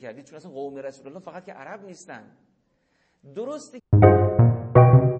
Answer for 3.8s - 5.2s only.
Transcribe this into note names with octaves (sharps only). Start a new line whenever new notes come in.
G#2
G2 F4 G#4 C5 D#5 F#5
A#2
B2 F#4 B4 D#5 G5
C3